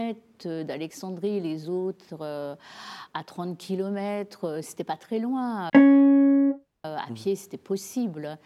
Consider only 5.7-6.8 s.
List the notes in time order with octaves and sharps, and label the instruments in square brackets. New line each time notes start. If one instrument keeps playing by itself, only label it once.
[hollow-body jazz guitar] C#4